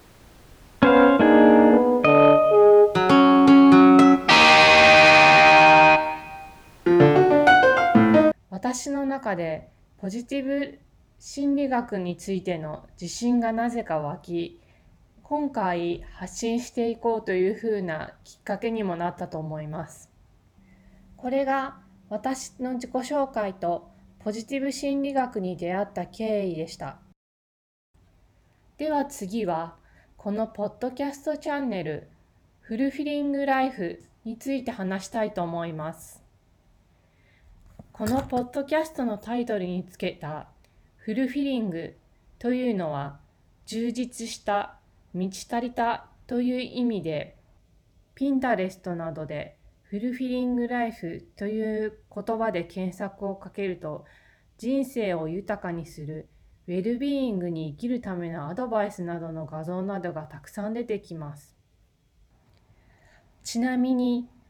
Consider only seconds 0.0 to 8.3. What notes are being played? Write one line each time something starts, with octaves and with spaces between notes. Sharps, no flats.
B3 C#4 C5 F5
A#3 D4 D#4 G#4
B3
D3 D#5
G#4
F#3
C#4
C#4
F#3
E5
D#4 G4
F3
D3
F#4
D4
F#5
C5
F5
A2
D#4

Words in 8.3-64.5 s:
私の中でポジティブ心理学についての自信がなぜか湧き、今回発信していこうというふうなきっかけにもなったと思います。これが私の自己紹介とポジティブ心理学に出会った経緯でした。では次は、このポッドキャストチャンネル、フルフィリングライフについて話したいと思います。このポッドキャストのタイトルにつけたフルフィリングというのは充実した、満ち足りたという意味で、ピンタレストなどでフルフィリングライフという言葉で検索をかけると人生を豊かにするウェルビーイングに生きるためのアドバイスなどの画像などがたくさん出てきます。ちなみに、